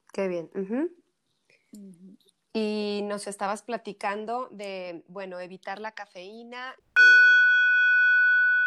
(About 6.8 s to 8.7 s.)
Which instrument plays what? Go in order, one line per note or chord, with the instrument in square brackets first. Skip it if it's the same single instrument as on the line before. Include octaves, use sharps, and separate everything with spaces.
[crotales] F#6 D#7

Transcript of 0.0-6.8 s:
Qué bien. Y nos estabas platicando de, bueno, evitar la cafeína.